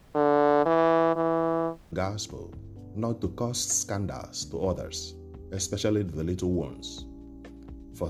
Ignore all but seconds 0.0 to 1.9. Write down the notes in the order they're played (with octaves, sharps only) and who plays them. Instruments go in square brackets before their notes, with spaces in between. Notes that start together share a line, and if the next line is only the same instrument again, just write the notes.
[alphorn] D3
E3
E3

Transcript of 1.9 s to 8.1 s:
gospel not to cause scandals to others, especially the little ones. For